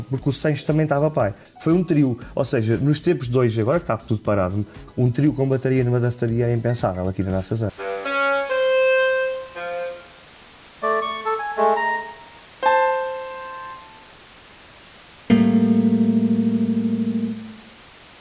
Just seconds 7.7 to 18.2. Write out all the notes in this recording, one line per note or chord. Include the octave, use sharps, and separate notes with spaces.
G2
C#4
C5
F3
A3 D5
C#6
A4
G#5
G#3 A3
A#5
C5 A5
A2 G3 A3 A#3